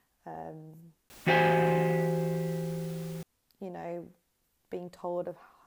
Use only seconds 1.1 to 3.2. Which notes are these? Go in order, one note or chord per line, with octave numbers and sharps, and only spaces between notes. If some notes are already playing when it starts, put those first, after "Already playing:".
E3 F#4 G4 C5 G5 G#5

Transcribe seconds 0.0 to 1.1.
um,